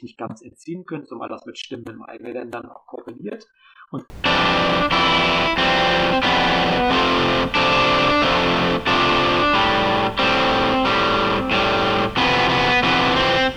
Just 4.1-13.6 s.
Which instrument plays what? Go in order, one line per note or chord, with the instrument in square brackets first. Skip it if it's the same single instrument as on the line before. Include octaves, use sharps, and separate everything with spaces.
[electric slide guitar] F2 E3 G3 D4
F2 E3 G3 E4
F2 E3 G3 C4
F2 E3 G3 B3
F2 C3 F3 A3
F2 C3 F3 A3 D4
F2 C3 F3 A3
F2 C3 F3 A3 D4
A2 G3
A2 G3 C4
A2 G3
A2 G3
F2 C3 E3 B3
B3
F2 C3 E3 B3
C4